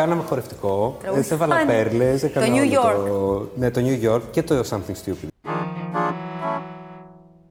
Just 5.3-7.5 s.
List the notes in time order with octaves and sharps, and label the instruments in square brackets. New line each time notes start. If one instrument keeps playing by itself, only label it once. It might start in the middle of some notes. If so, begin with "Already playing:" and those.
[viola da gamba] D#3 F3 [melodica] A#3 D4 F4 G#4
[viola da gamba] E3 F#3 [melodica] A#3 D4 F4 G#4
[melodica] A3 C#4 E4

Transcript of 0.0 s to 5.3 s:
κάναμε χορευτικό. Τραγουδιστάνι. Έτσι έβαλα πέρλες. Το έκανα New όλο York. Το, ναι, το New York και το Something Stupid.